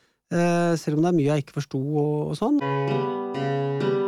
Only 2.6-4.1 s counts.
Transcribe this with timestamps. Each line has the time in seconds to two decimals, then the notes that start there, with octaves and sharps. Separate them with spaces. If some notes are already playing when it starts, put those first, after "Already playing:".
Already playing: C#3 B4
2.88 G3 B3
3.34 C#3
3.80 G3 B3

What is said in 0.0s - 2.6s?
Eh, selv om det er mye jeg ikke forsto og, og, sånn.